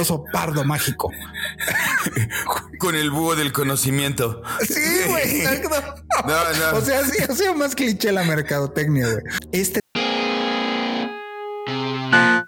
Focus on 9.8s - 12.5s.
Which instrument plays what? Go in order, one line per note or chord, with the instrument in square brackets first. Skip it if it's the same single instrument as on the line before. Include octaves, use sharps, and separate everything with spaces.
[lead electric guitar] A#3 C4 [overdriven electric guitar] G#4
[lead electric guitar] C3
[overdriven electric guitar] A#2 [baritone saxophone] F3 [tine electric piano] F#6